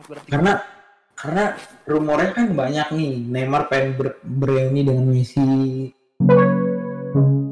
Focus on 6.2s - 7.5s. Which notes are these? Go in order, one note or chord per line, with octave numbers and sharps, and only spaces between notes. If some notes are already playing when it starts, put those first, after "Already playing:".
Already playing: C#3 F#3 A#3
B4
C#5
C#3 G#3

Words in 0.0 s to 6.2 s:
berarti. Karena karena rumornya kan banyak nih. Neymar pengen ber- bereuni dengan Messi.